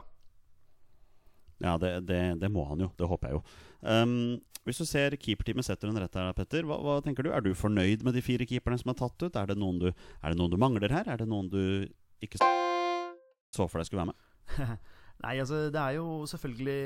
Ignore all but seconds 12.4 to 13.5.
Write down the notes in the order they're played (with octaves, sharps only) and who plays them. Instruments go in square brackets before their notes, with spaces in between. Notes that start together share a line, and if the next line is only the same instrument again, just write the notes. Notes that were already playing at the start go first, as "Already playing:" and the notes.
[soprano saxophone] F4 [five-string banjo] C5 G5